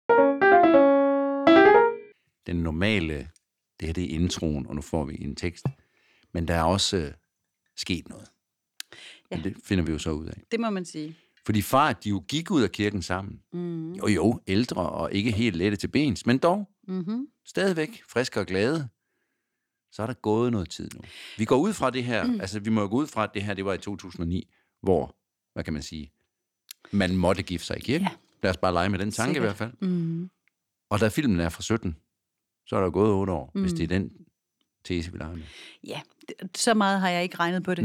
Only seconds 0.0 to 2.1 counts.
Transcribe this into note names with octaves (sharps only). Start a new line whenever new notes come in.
A#4
C#4
G4
F4
E4
C#4
E4
G4
G#4
A#4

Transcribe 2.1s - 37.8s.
den normale, det her det er introen, og nu får vi en tekst, men der er også øh, sket noget. Ja. Men det finder vi jo så ud af. Det må man sige. Fordi far, de jo gik ud af kirken sammen. Mm. Jo, jo, ældre og ikke helt lette til bens, men dog Mm-hmm. stadigvæk friske og glade. Så er der gået noget tid nu. Vi går ud fra det her, mm. altså vi må jo gå ud fra, at det her, det var i 2009, hvor, hvad kan man sige, man måtte gifte sig i kirken. Ja. Lad os bare lege med den tanke Sikkert. i hvert fald. Mm. Og da filmen er fra 17, så er der gået 8 år, mm. hvis det er den tese, vi leger med. Ja, så meget har jeg ikke regnet på det.